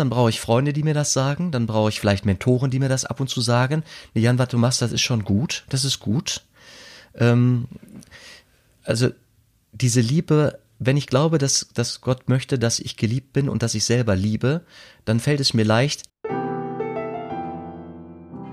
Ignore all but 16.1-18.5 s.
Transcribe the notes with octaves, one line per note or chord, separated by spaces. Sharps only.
A4
C3 E3 B3 G4
A4
E5
F5
F2 E3 B3 G5
C3 E3 G3